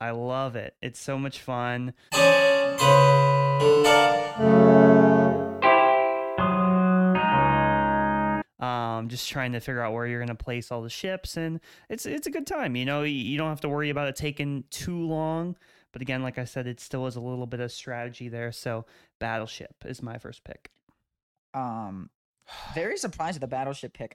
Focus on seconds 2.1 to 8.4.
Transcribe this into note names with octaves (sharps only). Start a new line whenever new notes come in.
C#4 G#4 C5 D5 G#5 A5
C#3 B4 C5 C6
D3
A#4 D5 F5 F#5 A5
F#2 C#3 A3
E4 G4 C5
F#3 C6 D#6
G#3 D#4
C#2